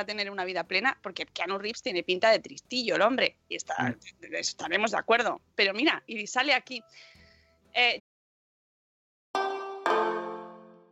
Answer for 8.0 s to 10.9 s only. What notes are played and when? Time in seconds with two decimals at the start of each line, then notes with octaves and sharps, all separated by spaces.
9.35 G4
9.86 F3 A3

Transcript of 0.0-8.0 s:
tener una vida plena, porque Keanu Reeves tiene pinta de tristillo, el hombre, y está, mm. estaremos de acuerdo. Pero mira, y sale aquí... Eh,